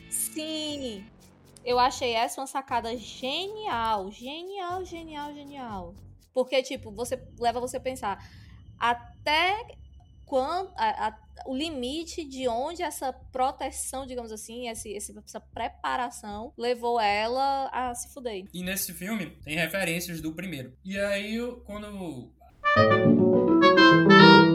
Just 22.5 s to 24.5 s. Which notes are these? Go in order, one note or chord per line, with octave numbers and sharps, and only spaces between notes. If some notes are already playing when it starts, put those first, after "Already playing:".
D5
A2 D#5
F#3 D5
A#1
F#3
B3
E4
F#3 C#5
E4 C5
E3
G3 A4
E3 A#4
E3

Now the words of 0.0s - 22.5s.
Sim! Eu achei essa uma sacada genial. Genial, genial, genial. Porque, tipo, você leva você a pensar. Até quando, a, a, o limite de onde essa proteção, digamos assim, esse, essa preparação levou ela a se fuder. E nesse filme tem referências do primeiro. E aí, quando